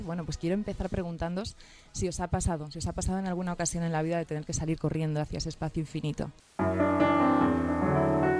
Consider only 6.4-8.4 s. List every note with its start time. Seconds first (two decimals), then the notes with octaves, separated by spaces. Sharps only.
6.59 F#2 E4
6.80 D4
7.00 E3 D4
7.20 C4
7.41 E2 C4
7.68 D4
7.82 D3 F#3
7.95 E4
8.23 F#4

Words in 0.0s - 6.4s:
Bueno, pues quiero empezar preguntándoos si os ha pasado, si os ha pasado en alguna ocasión en la vida de tener que salir corriendo hacia ese espacio infinito.